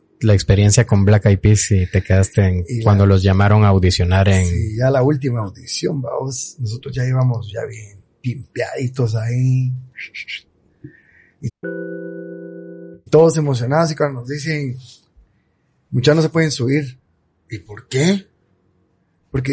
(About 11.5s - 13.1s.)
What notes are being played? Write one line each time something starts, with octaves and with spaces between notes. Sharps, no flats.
F3 E4 G4 B4 C5 F#6